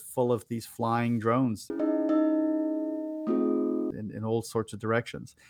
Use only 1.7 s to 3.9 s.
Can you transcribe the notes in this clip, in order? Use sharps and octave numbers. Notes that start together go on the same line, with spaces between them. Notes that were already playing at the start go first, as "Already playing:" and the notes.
Already playing: C#4 E4 G#4
D#4 D#5
D#4 D#5
A3 C4 F4 G#4